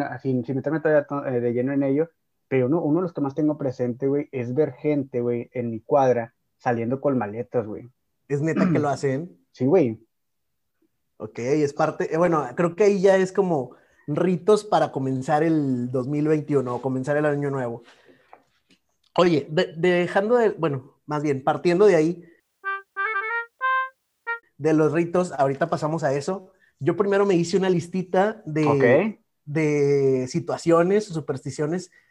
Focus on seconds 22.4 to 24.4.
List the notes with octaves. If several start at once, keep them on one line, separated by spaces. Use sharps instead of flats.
G4
G4
A4
G4
A4
A#4
C5
A#4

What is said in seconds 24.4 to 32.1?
de los ritos, ahorita pasamos a eso. Yo primero me hice una listita de, de situaciones, supersticiones